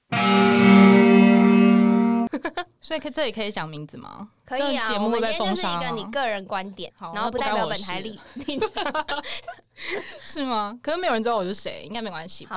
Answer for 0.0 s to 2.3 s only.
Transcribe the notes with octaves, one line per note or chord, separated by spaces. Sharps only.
G3 A#3 G#5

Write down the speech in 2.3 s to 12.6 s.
所以可这里可以讲名字吗？可以啊，我们今天就是一个你个人观点，好，然后不代表本台立是吗？可是没有人知道我是谁，应该没关系吧？